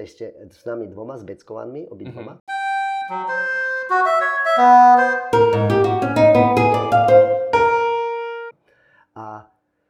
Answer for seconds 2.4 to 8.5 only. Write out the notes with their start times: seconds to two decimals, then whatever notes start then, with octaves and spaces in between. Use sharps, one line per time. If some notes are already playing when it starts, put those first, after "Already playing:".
2.48 G5
3.10 F#3
3.28 C5
3.90 F#4
4.06 E5
4.21 C#5
4.45 E5
4.58 B3
4.98 C5
5.33 A#4
5.53 G#2
5.70 G4
5.84 F#4
6.02 C#4
6.16 D#4
6.35 B3
6.57 G#4
6.74 D5
6.92 F5
7.08 C5
7.53 A#4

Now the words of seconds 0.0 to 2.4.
ešte s nami dvoma, s Beckovanmi, obidvoma.